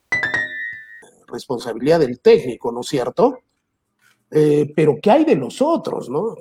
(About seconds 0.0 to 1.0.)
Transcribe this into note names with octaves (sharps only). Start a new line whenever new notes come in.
B6
A6
A#6